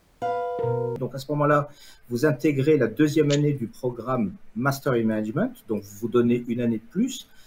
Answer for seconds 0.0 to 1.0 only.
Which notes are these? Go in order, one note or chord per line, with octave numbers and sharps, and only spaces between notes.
B4 F5
B2 A#4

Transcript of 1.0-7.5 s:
Donc à ce moment-là, vous intégrez la deuxième année du programme Master in Management, donc vous vous donnez une année de plus